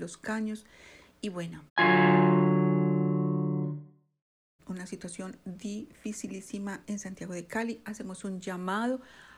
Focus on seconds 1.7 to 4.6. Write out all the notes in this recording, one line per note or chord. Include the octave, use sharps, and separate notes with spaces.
D3 F#3 F4 G#5